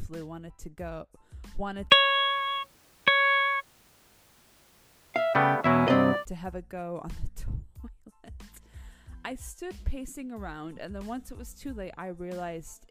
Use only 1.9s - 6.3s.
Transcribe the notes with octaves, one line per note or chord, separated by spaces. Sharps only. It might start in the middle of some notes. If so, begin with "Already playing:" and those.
C#5
C#5
E5 F5
C#3 G3 A3 B3 G4
E2 B2 F#3 B3 C#4 E4 E5
G2 C3 C4 D5 D#5